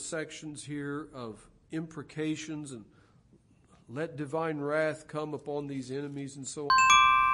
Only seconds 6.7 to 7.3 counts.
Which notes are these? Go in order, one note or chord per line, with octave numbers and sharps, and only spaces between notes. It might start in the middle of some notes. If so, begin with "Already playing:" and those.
Already playing: C6 G6
E7
D6 D7